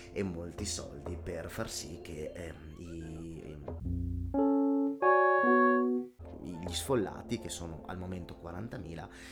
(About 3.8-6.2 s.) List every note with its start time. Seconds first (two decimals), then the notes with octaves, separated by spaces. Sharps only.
3.81 A#1 F2
4.34 C#4 A4
5.02 F#4 C#5 D5 G#5
5.43 B3 F#4